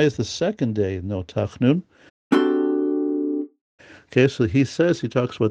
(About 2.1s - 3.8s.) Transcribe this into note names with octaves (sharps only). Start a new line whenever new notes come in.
C4 D4 F#4 G4 A4 C6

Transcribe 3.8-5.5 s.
Okay, so he says he talks about